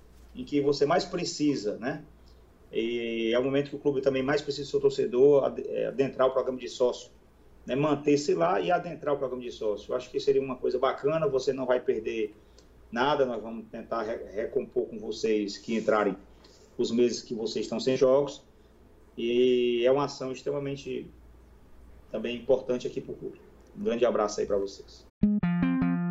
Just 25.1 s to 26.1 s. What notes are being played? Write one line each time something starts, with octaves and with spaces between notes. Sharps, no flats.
G#3
F3
C4
F3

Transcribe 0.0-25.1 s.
em que você mais precisa, né? E é o momento que o clube também mais precisa do seu torcedor é, adentrar o programa de sócio, né? manter-se lá e adentrar o programa de sócio. Eu acho que seria uma coisa bacana, você não vai perder nada, nós vamos tentar recompor com vocês que entrarem os meses que vocês estão sem jogos. E é uma ação extremamente também importante aqui para o clube. Um grande abraço aí para vocês.